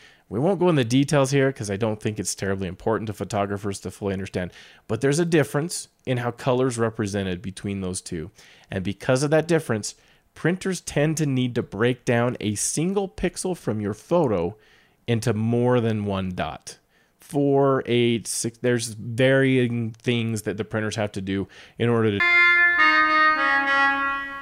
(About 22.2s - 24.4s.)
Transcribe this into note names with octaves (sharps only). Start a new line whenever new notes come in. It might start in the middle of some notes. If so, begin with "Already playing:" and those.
Already playing: F4
D#4
D#4
C#4
C#4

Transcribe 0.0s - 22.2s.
We won't go into details here because I don't think it's terribly important to photographers to fully understand, but there's a difference in how colors represented between those two. And because of that difference, printers tend to need to break down a single pixel from your photo into more than one dot. Four, eight, six, there's varying things that the printers have to do in order to